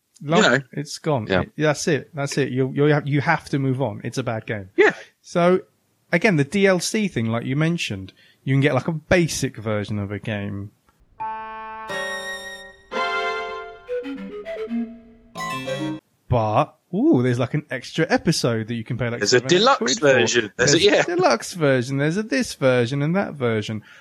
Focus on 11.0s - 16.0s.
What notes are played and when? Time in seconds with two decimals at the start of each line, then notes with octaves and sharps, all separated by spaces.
11.20 A3 A5
11.89 G3 C#5 A#6
12.93 G4 A4 C5 F5 C6
13.88 B4
14.03 C#4
14.17 G3
14.30 G#4
14.45 E5
14.57 A4
14.68 A#3
15.36 A1 F#5 B5 C6
15.50 C3 A5
15.66 C#3 G3 C#4 C5
15.79 D#4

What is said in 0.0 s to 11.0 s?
Lump, know. it's gone. Yeah. It- that's it. That's it. You you have, you have to move on. It's a bad game. Yeah. So again, the DLC thing, like you mentioned, you can get like a basic version of a game,